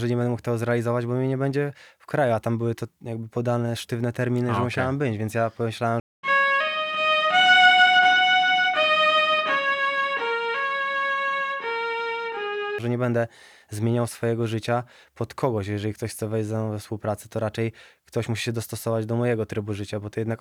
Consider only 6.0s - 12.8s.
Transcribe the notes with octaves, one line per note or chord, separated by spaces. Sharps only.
C#5
D#5
D#5
F#5
F#5
D#5
C#5
A#4
C#5
A#4
G#4